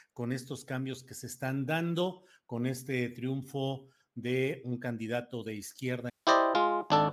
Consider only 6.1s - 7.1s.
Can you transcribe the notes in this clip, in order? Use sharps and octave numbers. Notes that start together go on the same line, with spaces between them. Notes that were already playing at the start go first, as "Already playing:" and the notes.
E4 G4 C5 D5 D#5
G#3 F4
G#1 D4 A4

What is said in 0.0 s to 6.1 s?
con estos cambios que se están dando, con este triunfo de un candidato de izquierda